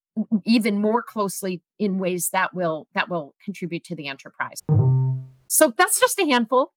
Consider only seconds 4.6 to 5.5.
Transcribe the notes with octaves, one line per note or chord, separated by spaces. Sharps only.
D#3
G#2
C3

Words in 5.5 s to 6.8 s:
So that's just a handful.